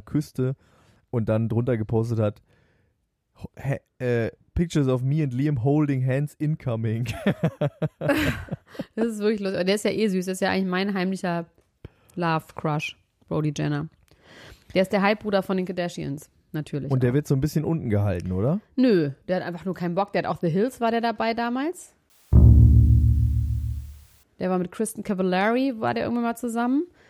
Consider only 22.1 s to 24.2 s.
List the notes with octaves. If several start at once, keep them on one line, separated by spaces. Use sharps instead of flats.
D1 A#1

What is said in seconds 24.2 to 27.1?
Der war mit Kristen Cavallari, war der irgendwann mal zusammen.